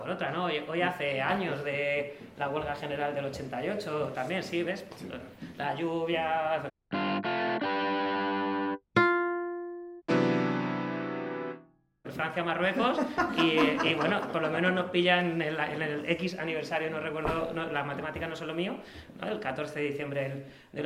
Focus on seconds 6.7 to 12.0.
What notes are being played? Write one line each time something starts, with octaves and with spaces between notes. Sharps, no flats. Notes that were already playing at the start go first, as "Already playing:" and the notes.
G2 F4
A3 F4
D4 G4 B4
F4
C3 E3 F#3 B3 D4 E4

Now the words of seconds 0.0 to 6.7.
por otra, ¿no? Hoy, hace años de la huelga general del 88 también, sí, ¿ves? La lluvia,